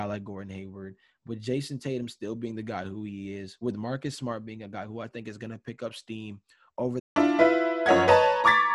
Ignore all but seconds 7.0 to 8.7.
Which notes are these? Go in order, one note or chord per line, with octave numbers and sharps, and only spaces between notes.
D4 E4 F4
E4 F4 B4 E5
F#2 F3 C#5 D#5 F#5 G#6
B4 C#5 D#5 A5 A#5
A#5 C#6 D6 G#6 A6 B6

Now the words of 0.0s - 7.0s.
like Gordon Hayward, with Jayson Tatum still being the guy who he is, with Marcus Smart being a guy who I think is going to pick up steam over